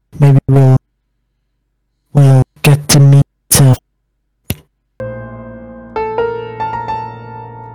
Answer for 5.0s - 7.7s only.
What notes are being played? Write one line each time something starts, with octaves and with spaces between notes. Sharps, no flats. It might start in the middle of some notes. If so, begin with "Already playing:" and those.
Already playing: A#1 A2 C5
A4
A#4
A5
A#5
A5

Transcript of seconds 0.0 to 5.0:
maybe we'll we'll get to meet uh,